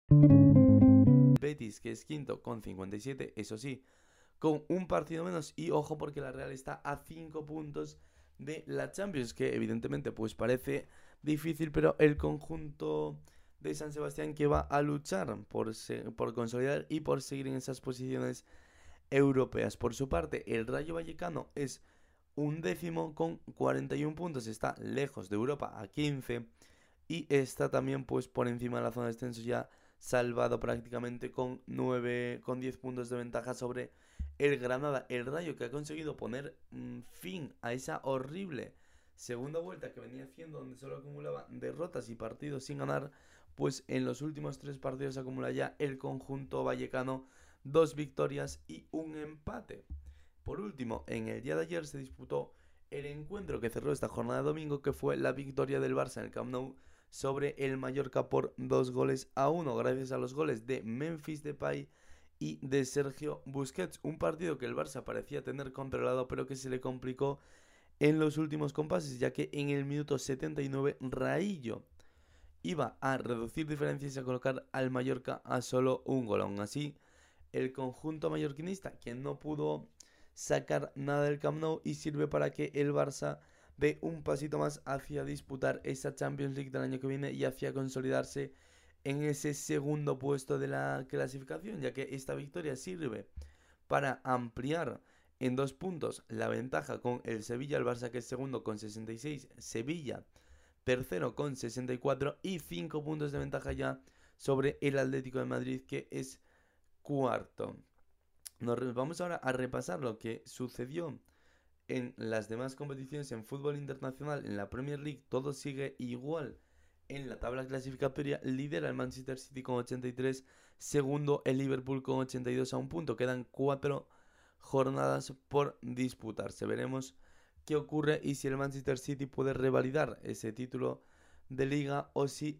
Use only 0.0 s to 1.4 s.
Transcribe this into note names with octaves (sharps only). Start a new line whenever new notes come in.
D3
D4
G#2 C#4
G#2
C4
G#2
C4
G#2
C#3 B3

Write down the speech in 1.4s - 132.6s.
Betis que es quinto con 57, eso sí, con un partido menos y ojo porque la Real está a 5 puntos de la Champions que evidentemente pues parece difícil pero el conjunto de San Sebastián que va a luchar por, por consolidar y por seguir en esas posiciones europeas. Por su parte, el Rayo Vallecano es un décimo con 41 puntos, está lejos de Europa a 15 y está también pues por encima de la zona de descenso ya salvado prácticamente con 9 con 10 puntos de ventaja sobre el Granada, el Rayo que ha conseguido poner mm, fin a esa horrible segunda vuelta que venía haciendo donde solo acumulaba derrotas y partidos sin ganar, pues en los últimos tres partidos acumula ya el conjunto vallecano dos victorias y un empate. Por último, en el día de ayer se disputó el encuentro que cerró esta jornada de domingo, que fue la victoria del Barça en el Camp Nou sobre el Mallorca por dos goles a uno, gracias a los goles de Memphis Depay y de Sergio Busquets. Un partido que el Barça parecía tener controlado, pero que se le complicó en los últimos compases, ya que en el minuto 79 Raillo iba a reducir diferencias y a colocar al Mallorca a solo un gol. Aún así, el conjunto mallorquinista, quien no pudo sacar nada del Camp Nou y sirve para que el Barça dé un pasito más hacia disputar esa Champions League del año que viene y hacia consolidarse en ese segundo puesto de la clasificación, ya que esta victoria sirve para ampliar en dos puntos la ventaja con el Sevilla, el Barça que es segundo con 66, Sevilla tercero con 64 y 5 puntos de ventaja ya sobre el Atlético de Madrid que es cuarto. Nos vamos ahora a repasar lo que sucedió en las demás competiciones en fútbol internacional, en la Premier League, todo sigue igual. En la tabla clasificatoria lidera el Manchester City con 83, segundo el Liverpool con 82 a un punto. Quedan cuatro jornadas por disputarse. Veremos qué ocurre y si el Manchester City puede revalidar ese título de liga o si